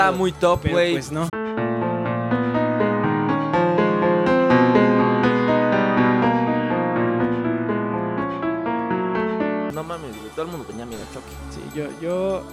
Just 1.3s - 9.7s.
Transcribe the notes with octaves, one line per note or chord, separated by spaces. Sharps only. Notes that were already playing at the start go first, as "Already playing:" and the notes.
A3
A#2
F3
A#2
B3
D#4
G#3
D#3
C#4
F3
G#3
F3
C4
B2
G#3
B2
B3
D#4
G3
B2
A#3
D#4
F3
A#2
B3
E4
G#3
F3
C#4
E4
A#3
F#3
A3
D4